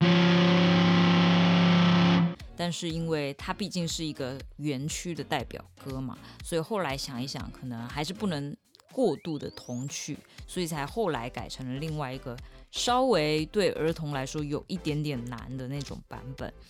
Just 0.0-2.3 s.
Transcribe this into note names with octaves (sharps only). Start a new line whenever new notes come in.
F3 C#4